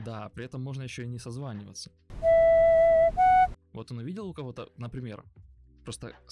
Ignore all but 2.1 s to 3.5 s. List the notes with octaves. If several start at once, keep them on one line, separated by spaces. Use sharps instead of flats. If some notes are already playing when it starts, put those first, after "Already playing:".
E5
F#5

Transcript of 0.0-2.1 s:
да, при этом можно еще и не созваниваться.